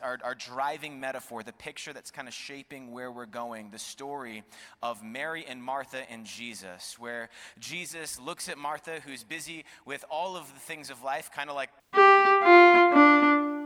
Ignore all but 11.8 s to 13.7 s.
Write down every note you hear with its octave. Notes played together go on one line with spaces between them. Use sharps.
G4
F4
D4